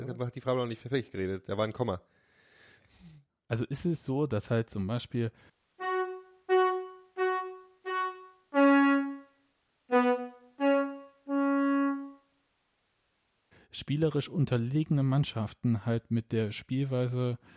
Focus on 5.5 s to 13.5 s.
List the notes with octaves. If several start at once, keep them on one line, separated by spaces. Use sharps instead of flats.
F#4
F#4
F#4
F#4
C#4
B3
C#4
C#4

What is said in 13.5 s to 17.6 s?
spielerisch unterlegene Mannschaften halt mit der Spielweise